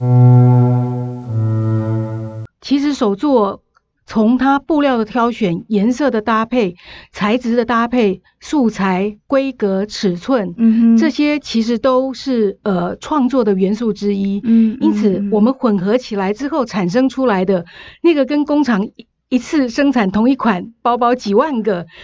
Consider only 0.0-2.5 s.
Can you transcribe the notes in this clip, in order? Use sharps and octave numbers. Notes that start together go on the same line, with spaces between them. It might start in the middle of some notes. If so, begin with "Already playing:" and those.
Already playing: B2
A2